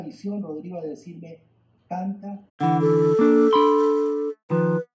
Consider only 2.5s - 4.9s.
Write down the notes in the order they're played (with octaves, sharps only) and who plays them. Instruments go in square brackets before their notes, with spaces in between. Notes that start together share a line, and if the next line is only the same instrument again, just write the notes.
[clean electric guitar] D3 E3 [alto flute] F#5
[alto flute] A4
[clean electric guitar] A#3 D4
D4 B5 C6
[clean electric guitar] D#3 F3 [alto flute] B4